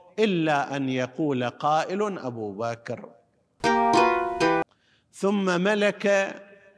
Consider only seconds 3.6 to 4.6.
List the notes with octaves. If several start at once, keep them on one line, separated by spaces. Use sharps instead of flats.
A#3 G4 A#4
F4 F#4 B4
E3 G4 B4